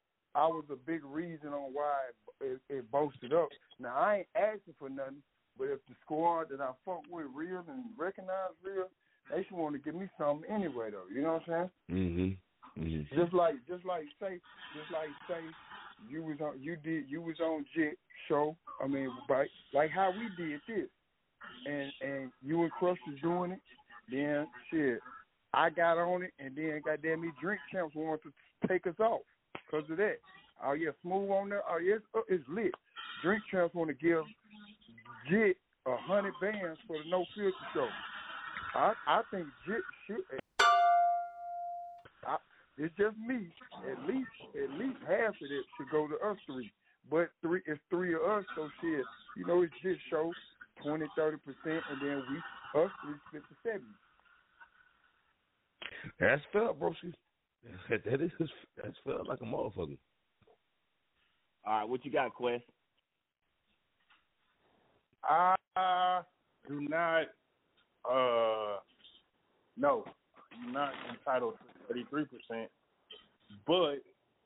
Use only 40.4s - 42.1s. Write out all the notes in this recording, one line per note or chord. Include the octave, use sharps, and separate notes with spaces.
F5 D6 F#6